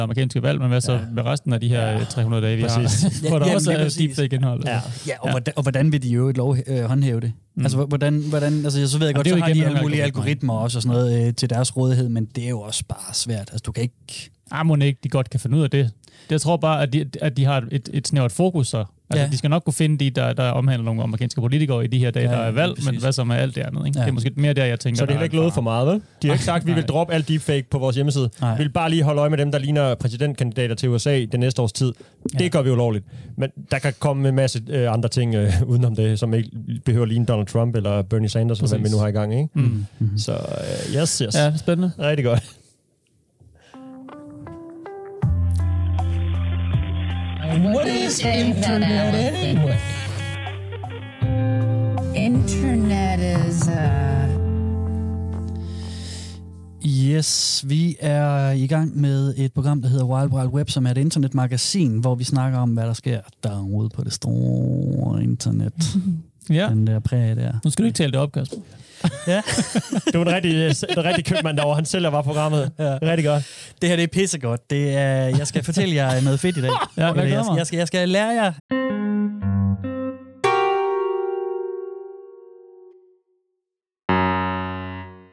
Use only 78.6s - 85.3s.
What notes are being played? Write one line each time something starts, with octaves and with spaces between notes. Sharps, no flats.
C4
G#3
G2
C4
F#4 G4 A#4 G5
F#2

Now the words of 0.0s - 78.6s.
det amerikanske valg, men hvad så Ja. med resten af de her Ja. øh, 300 dage, vi Præcis. har, hvor der Jamen, også er deepfake-indhold. Ja. Ja, og, Ja. Hvordan, og hvordan vil de jo et lov øh, håndhæve det? Mm. Altså, hvordan, hvordan, altså, så ved jeg Jamen, godt, er så har de alle mulige algoritmer. også og sådan noget øh, til deres rådighed, men det er jo også bare svært. Altså, du kan ikke... Ah, må ikke, de godt kan finde ud af det. det jeg tror bare, at de, at de har et, et snævert fokus så. Altså, Ja. De skal nok kunne finde de, der, der omhandler nogle amerikanske politikere i de her dage, Ja, der er valg, præcis. men hvad som er alt det andet. Ikke? Ja. Det er måske mere der, jeg tænker. Så det er heller ikke lovet for meget, vel? De har ikke sagt, at vi vil droppe alt deepfake på vores hjemmeside. Nej. Vi vil bare lige holde øje med dem, der ligner præsidentkandidater til USA det næste års tid. Det Ja. gør vi ulovligt. Men der kan komme en masse øh, andre ting øh, udenom det, som ikke behøver at ligne Donald Trump eller Bernie Sanders, eller hvad vi Præcis. nu har i gang. Ikke? Mm. Mm. Så øh, yes, yes. Ja, spændende. Rigtig godt. What is internet anyway? Internet is uh Yes, vi er i gang med et program, der hedder Wild Wild Web, som er et internetmagasin, hvor vi snakker om, hvad der sker derude på det store internet. Ja. Den der præg der. Nu skal du ikke tale det op, Kasper. Ja. Det var en rigtig, øh, en rigtig købmand derovre. Han sælger bare programmet. Ja. Rigtig godt. Det her det er pissegodt. Det er, jeg skal fortælle jer noget fedt i dag. Ja, jeg jeg, jeg, skal, jeg skal lære jer...